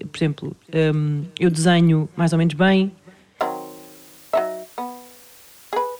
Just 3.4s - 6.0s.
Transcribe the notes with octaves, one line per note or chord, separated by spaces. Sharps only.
D#3 F#3 C4
F#3 D#4 E5
B3
G#4 B4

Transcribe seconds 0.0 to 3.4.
Por exemplo, eu desenho mais ou menos bem,